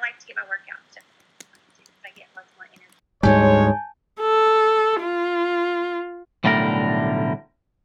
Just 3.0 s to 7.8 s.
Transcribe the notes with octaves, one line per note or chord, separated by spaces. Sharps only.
D2 G#2 G3 G#3 C#5 G#5 A5 G6
A4
F4
B1 A2 D3 G3 A3 A#4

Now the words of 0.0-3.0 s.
like to get my workout stuff. too, 'cause I get lots more energy.